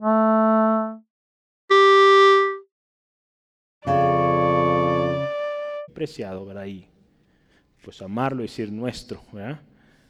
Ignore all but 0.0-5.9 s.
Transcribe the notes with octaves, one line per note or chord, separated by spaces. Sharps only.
A3
G4
F2 C#3 D5 C#6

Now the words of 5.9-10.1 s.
preciado, ¿verdad? Y pues amarlo y decir nuestro, ¿verdad?